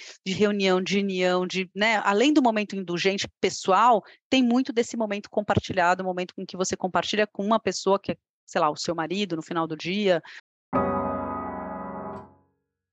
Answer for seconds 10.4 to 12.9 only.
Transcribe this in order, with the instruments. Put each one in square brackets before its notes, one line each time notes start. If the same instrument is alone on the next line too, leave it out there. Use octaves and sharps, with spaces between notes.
[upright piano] C#2 F#2 G3 B3 C#4 D#6